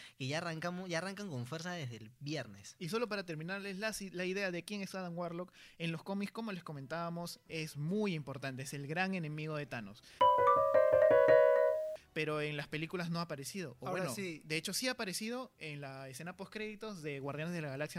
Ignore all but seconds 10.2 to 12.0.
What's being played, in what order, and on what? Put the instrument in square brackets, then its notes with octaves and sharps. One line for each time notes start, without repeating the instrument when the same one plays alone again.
[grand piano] C5 D5 [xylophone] B5
[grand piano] B4 C#5
[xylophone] D6
[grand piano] C#5 D#5
[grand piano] C5 D5 [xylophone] D#5
[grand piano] C5 D5
[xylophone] D#5
[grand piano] B4 C#5
[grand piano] B4 C#5 [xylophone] D#5
[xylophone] D#5